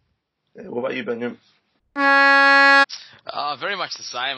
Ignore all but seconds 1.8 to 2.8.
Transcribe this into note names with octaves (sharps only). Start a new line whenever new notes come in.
C#4